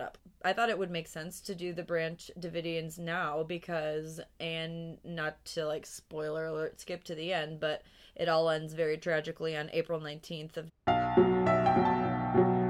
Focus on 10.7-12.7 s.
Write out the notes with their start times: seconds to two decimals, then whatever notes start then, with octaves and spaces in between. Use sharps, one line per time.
10.87 B1 F5
11.17 B2 F#3
11.46 B1 E5
11.66 G5
11.76 B2 F#3
11.85 A5
12.05 B1
12.34 B2 F#3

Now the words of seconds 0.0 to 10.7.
up. I thought it would make sense to do the Branch Davidians now because, and not to like spoiler alert, skip to the end, but it all ends very tragically on April 19th of